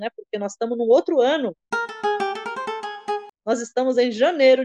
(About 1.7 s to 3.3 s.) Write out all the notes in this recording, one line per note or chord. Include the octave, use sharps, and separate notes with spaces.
A#4
A4
G#4
G4
A4
A#4
C5
A4
G#4
G#4